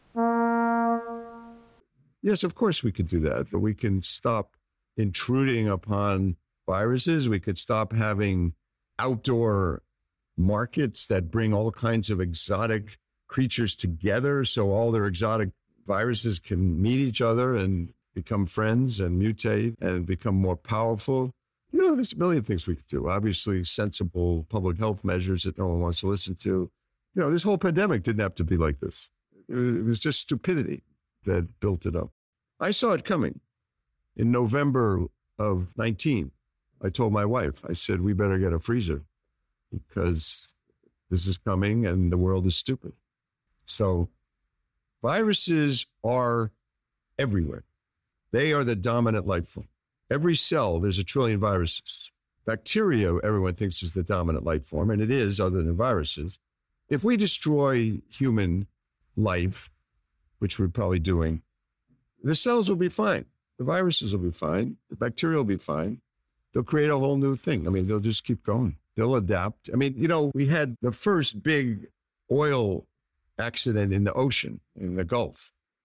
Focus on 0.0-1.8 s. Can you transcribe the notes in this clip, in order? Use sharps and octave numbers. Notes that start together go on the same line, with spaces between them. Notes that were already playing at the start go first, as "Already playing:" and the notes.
A#3